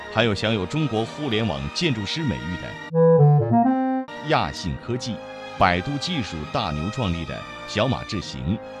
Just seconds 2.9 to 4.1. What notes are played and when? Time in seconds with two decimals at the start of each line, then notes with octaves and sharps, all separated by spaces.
2.91 E3
3.19 D3
3.40 A#2
3.51 A#3
3.65 C4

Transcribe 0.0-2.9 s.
还有享有中国互联网建筑师美誉的